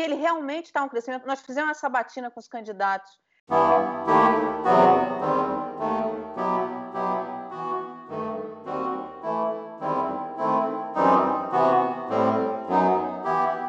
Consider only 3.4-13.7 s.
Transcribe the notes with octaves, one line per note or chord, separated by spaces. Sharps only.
G2 E3 B3 E4
D#2 D#3 A3 E4 G4
E2 C3 F#3 B3 F#4
E2 D#3 G3 C4
D#2 D#3 A3
B2 F#3 B3 E4 G4
B2 F#3 B3 E4 G4
E3 B3 F#4
G2 D#3 A3
D#2 D#3 G3 C4 F#4
E3 A3 E4
E2 D#3 G3 C4 E4
D#3 A3 C4 E4
F#2 E3 G3 C4 D#4
C3 E3 B3 F#4
A2 G3 C4
F#2 F#3 B3 D#4
E3 B3 E4 G4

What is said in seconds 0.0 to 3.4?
ele realmente está um crescimento. Nós fizemos essa batina com os candidatos